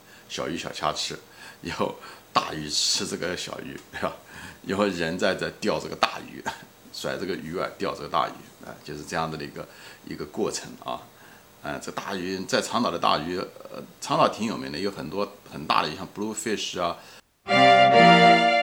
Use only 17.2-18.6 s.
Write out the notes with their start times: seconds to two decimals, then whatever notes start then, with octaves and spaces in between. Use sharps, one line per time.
17.49 C3 G3 C4 G4 D5 F5
17.93 F3 A#3 E4 G4 A#4 D5 F5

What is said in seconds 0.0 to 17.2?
小鱼小虾吃，以后大鱼吃这个小鱼，对吧？以后人在这钓这个大鱼，甩这个鱼饵钓这个大鱼啊，就是这样子的一个一个过程啊。嗯，这大鱼在长岛的大鱼，呃，长岛挺有名的，有很多很大的，像 bluefish 啊。